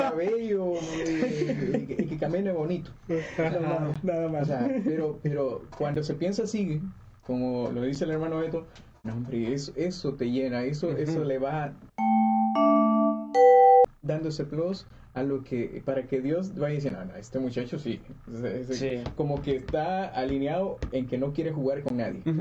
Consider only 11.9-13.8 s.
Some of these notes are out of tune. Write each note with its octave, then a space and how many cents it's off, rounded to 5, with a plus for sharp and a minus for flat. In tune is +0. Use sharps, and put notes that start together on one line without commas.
A3 +0 G5 +0
A3 +0 D4 -25 E5 +0
B4 +0 G5 -5